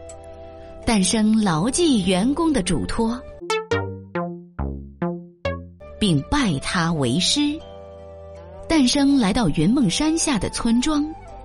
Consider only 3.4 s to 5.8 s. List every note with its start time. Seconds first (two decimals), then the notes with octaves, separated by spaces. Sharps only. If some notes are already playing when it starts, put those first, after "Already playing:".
Already playing: F3
3.50 A4
3.71 G2 A#4
4.15 F3
4.59 C#2
5.02 F3
5.45 F2 C#5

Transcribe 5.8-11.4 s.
并拜他为师。诞生来到云梦山下的村庄，